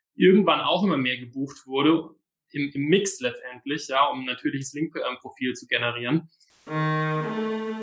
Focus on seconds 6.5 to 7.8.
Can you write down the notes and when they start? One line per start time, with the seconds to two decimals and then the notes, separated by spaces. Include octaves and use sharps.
6.68 D#3
7.23 A3